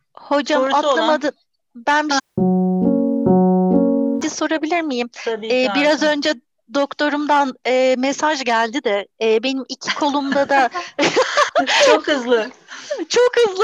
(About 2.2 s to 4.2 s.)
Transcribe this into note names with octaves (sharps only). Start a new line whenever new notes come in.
F#3
A#3 C#4
F#3
A#3 C#4